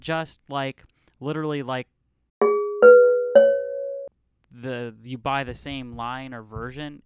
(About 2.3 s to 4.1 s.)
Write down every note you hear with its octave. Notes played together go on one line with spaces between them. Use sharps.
G#4
B4
C#5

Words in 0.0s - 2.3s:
just like literally like